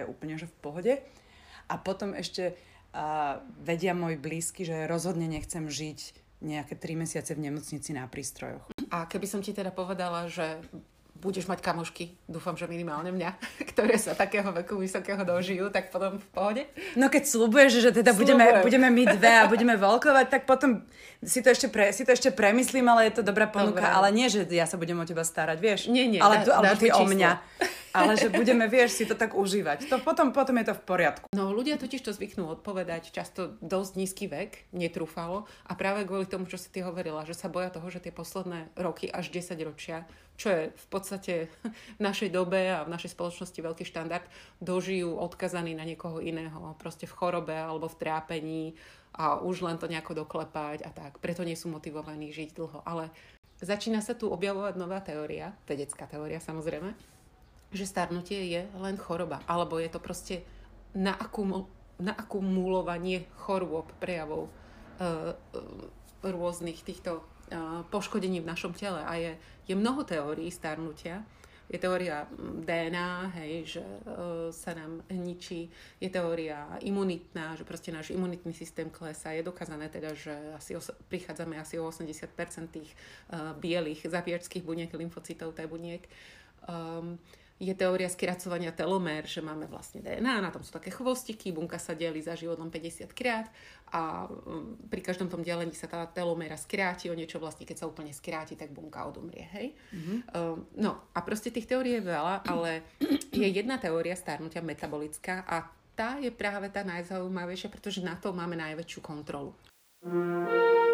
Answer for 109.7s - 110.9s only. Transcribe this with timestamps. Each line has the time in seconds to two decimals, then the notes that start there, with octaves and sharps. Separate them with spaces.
110.07 F3
110.48 A#4